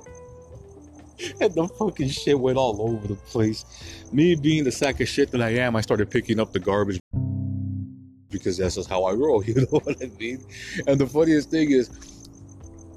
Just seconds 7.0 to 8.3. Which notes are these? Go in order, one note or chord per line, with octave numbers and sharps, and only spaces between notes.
G2 C3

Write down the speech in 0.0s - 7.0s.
and the fucking shit went all over the place. Me being the sack of shit that I am, I started picking up the garbage